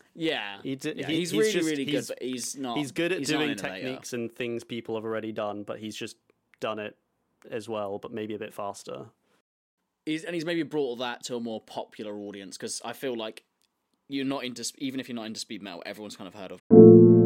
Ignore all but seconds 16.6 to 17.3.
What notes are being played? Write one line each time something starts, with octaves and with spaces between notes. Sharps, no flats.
A#2 F3 A3